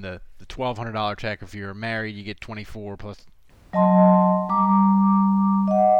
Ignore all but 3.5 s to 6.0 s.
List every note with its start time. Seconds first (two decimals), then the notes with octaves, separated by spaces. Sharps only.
3.73 F#3 D#5 A5 C6
4.49 G3 A#5 D6
5.68 D#5 F#5